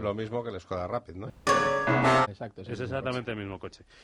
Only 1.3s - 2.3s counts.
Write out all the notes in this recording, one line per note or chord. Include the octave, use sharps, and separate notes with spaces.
C#3 F#3 C#5 D5
C2 C#3 B3 C#4
C3 G4 A#4 F5 A5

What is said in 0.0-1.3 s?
lo mismo que el Skoda Rapid, ¿no?